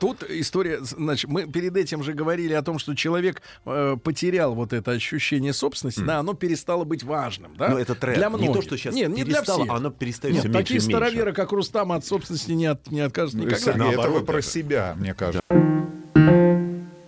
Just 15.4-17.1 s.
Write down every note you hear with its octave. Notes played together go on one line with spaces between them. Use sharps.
F3
D#3
D#3
F3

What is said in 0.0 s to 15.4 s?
Тут история, значит, мы перед этим же говорили о том, что человек э, потерял вот это ощущение собственности, да, оно перестало быть важным, да? Ну, это тренд. Для Не многих. то, что сейчас Нет, не для перестало, всех. оно перестает Нет, такие меньше. староверы, как Рустам, от собственности не, от, не откажутся Ну, никогда. Сергей, это Наоборот вы про себя, мне кажется.